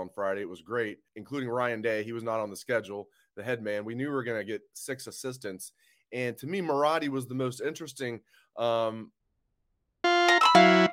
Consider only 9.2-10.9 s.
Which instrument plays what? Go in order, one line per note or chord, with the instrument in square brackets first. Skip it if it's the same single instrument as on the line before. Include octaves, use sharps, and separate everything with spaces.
[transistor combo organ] F4
[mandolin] A#5
B5 C6 E6
[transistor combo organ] F#3 E4 [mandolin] F5